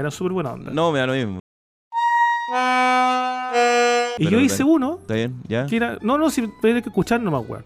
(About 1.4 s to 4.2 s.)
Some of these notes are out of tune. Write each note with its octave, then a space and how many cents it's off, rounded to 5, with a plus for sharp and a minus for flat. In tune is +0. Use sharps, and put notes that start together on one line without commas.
A#5 +25
B3 +45
B3 -45